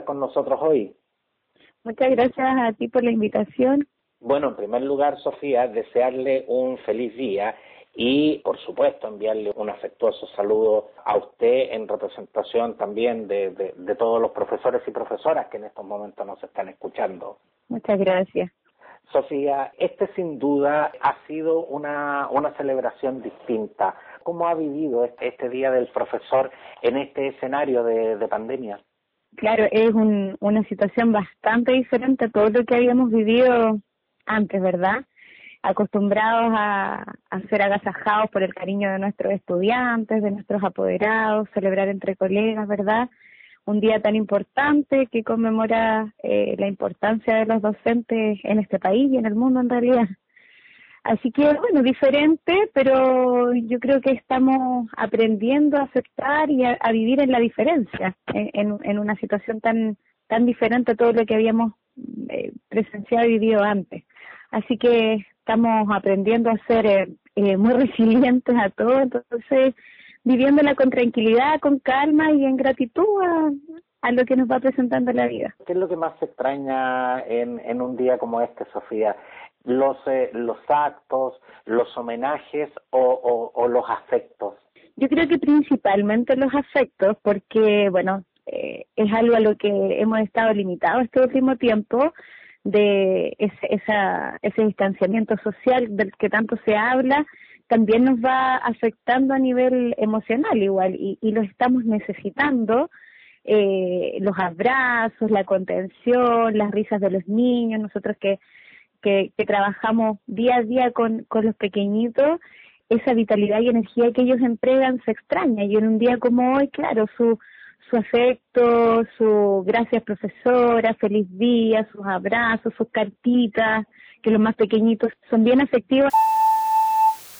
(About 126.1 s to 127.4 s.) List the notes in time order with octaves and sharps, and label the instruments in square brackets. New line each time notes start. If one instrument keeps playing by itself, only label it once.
[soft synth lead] A5